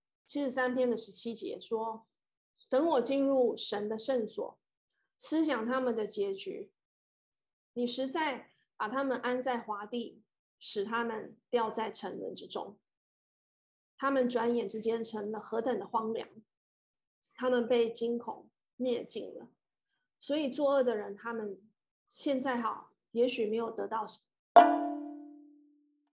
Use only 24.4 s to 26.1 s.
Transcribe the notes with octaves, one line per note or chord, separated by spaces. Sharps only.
D4 E4 F5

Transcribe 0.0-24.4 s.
七十三篇的十七节说。等我进入神的圣所，思想他们的结局。你实在把他们安在华地，使他们掉在沉沦之中。他们转眼之间成了何等的荒凉！他们被惊恐灭尽了。所以作恶的人，他们现在哈，也许没有得到